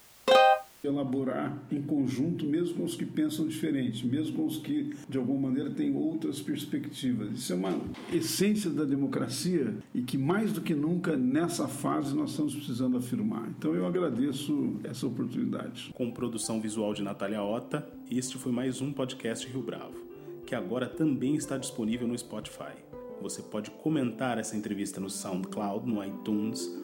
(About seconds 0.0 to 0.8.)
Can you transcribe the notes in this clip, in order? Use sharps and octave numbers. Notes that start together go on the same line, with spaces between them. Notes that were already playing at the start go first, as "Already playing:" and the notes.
C5 D#5 G5